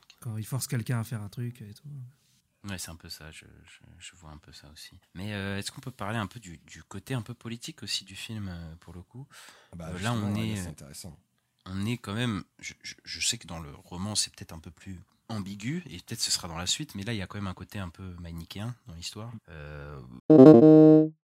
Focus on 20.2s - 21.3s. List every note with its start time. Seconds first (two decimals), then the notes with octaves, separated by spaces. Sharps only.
20.29 D#3
20.37 C3
20.45 D#3
20.53 A#2
20.61 D#3